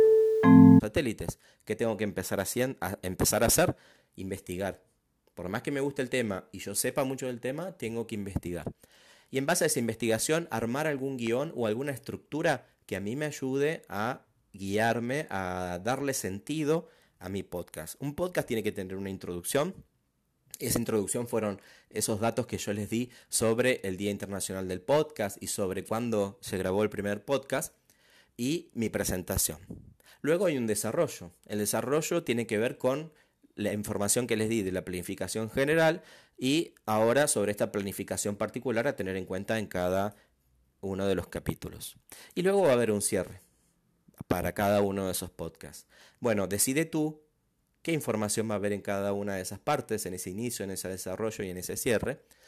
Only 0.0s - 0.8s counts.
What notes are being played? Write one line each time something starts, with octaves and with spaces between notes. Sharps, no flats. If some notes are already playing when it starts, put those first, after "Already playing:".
Already playing: A4
A2 F3 A3 C4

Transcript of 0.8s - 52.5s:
satélites. ¿Qué tengo que empezar a, empezar a hacer? Investigar. Por más que me guste el tema y yo sepa mucho del tema, tengo que investigar. Y en base a esa investigación, armar algún guion o alguna estructura que a mí me ayude a guiarme, a darle sentido a mi podcast. Un podcast tiene que tener una introducción, esa introducción fueron esos datos que yo les di sobre el Día Internacional del Podcast y sobre cuándo se grabó el primer podcast y mi presentación. Luego hay un desarrollo. El desarrollo tiene que ver con la información que les di de la planificación general y ahora sobre esta planificación particular a tener en cuenta en cada uno de los capítulos. Y luego va a haber un cierre para cada uno de esos podcasts. Bueno, decide tú qué información va a haber en cada una de esas partes, en ese inicio, en ese desarrollo y en ese cierre.